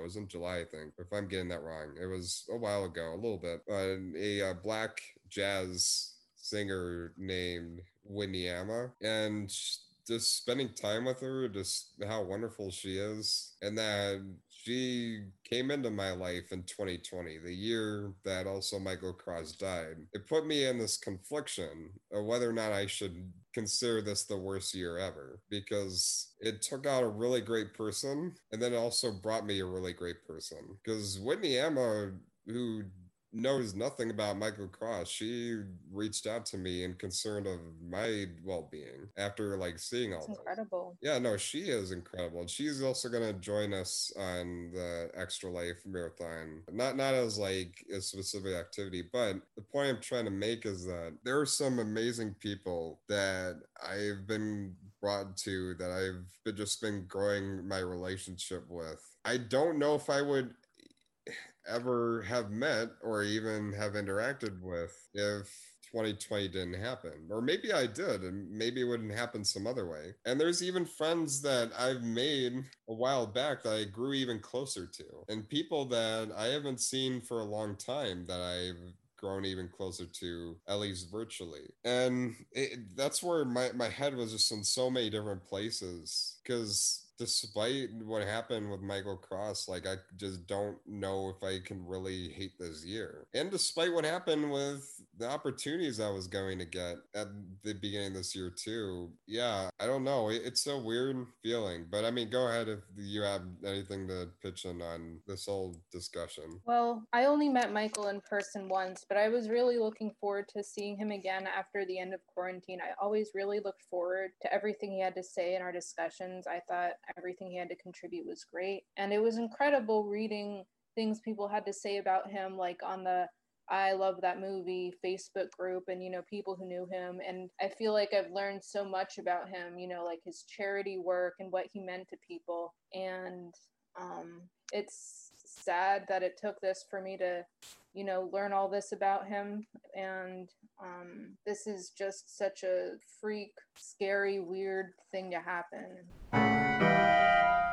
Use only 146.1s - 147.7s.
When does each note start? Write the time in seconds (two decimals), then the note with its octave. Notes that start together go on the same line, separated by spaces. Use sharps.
146.33 A#2 C#3 A3 F#5 B5
146.80 E3 G3 D#5 F5 G5 B5